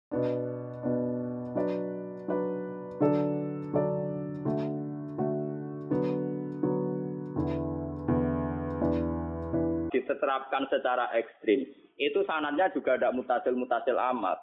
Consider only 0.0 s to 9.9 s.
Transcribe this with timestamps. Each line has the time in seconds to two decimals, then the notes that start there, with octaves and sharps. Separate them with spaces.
0.11 B2 B3 D4
0.83 B2 B3 D4
1.55 F#3 D4 B4 D5
2.28 F#3 D4 B4 D5
3.00 D3 F#3 D4 A4 D5
3.73 D3 F#3 D4 A4 D5
4.45 D3 A3 F#4
5.18 D3 A3 F#4
5.91 D3 F#3 B3
6.63 D3 F#3 B3
7.36 E2 D3 B3 E4
8.08 E2 D3 B3 E4
8.81 E2 E3 D4 B4 D5
9.53 E2 E3 D4 B4 D5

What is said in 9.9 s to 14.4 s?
diterapkan secara ekstrim. Itu sanadnya juga ada mutasil-mutasil amat.